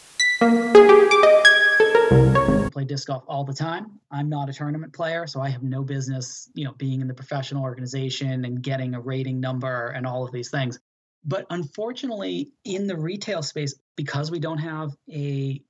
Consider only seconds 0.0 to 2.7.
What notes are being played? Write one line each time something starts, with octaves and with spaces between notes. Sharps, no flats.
B6
A#3
G#4
G4
D6
D#5
G#6
A4
A#4
C2
C#5
G#1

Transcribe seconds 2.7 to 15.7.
play disc golf all the time. I'm not a tournament player, so I have no business, you know, being in the professional organization and getting a rating number and all of these things. But unfortunately, in the retail space, because we don't have a